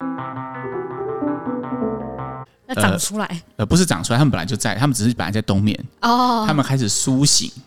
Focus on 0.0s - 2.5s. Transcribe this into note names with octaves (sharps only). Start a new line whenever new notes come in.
E3 C4
C3
C3
B3
G4
E3 F#4
C3
G4
A4
C3 G4
D4
E3
C3 B3
C3
B3
C2 A3
C2
C3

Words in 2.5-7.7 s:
要长出来，呃，不是长出来，他们本来就在，他们只是本来在冬眠哦，他们开始苏醒。